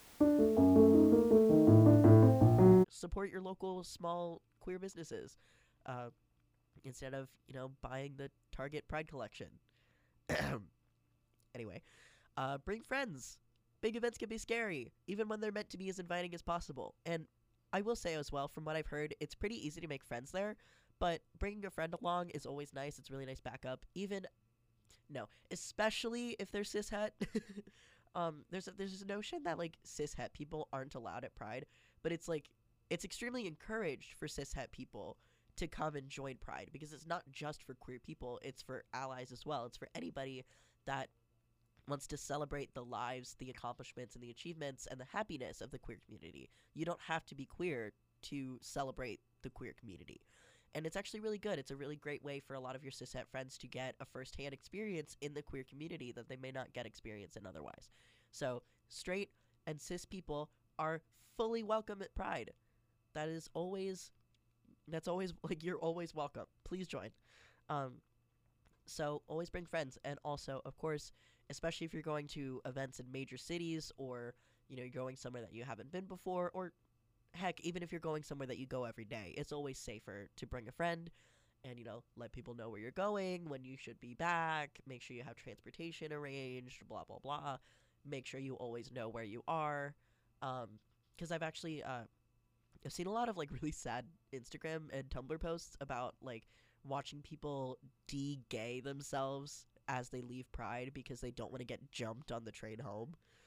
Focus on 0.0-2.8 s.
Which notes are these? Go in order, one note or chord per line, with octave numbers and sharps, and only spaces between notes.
D4
A3
F#2
A3
D#4
A#3
A3
D#3
A2
D4
A2
C4
A#1
F#3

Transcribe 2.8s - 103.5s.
Support your local small queer businesses, uh, instead of you know buying the Target Pride collection. anyway, uh, bring friends. Big events can be scary, even when they're meant to be as inviting as possible. And I will say as well, from what I've heard, it's pretty easy to make friends there. But bringing a friend along is always nice. It's really nice backup. Even, no, especially if they're cishet. um, there's a, there's a notion that like cishet people aren't allowed at Pride, but it's like it's extremely encouraged for cishet people to come and join Pride because it's not just for queer people; it's for allies as well. It's for anybody that wants to celebrate the lives, the accomplishments, and the achievements and the happiness of the queer community. You don't have to be queer to celebrate the queer community. And it's actually really good. It's a really great way for a lot of your cishet friends to get a firsthand experience in the queer community that they may not get experience in otherwise. So, straight and cis people are fully welcome at Pride. That is always, that's always, like, you're always welcome. Please join. Um, so, always bring friends. And also, of course, especially if you're going to events in major cities or you know you're going somewhere that you haven't been before or heck even if you're going somewhere that you go every day it's always safer to bring a friend and you know let people know where you're going when you should be back make sure you have transportation arranged blah blah blah. Make sure you always know where you are. Um because i've actually uh i've seen a lot of like really sad instagram and tumblr posts about like watching people de-gay themselves as they leave Pride because they don't want to get jumped on the train home.